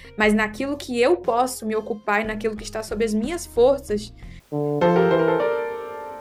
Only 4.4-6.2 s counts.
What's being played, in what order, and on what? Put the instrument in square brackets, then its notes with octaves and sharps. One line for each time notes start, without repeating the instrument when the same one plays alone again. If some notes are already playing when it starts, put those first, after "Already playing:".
[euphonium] D3
[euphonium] F3 [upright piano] A4 C5
[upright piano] G4 A#4
[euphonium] E3 [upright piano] C5
[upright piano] A#4
A4 C5
A#4 D5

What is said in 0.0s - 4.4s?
Mas naquilo que eu posso me ocupar e naquilo que está sob as minhas forças,